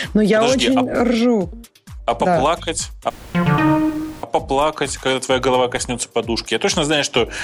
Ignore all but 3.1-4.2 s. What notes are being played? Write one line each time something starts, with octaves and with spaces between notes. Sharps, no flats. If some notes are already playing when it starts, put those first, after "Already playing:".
F3
D3
D#4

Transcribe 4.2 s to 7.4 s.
а поплакать, когда твоя голова коснется подушки. Я точно знаю, что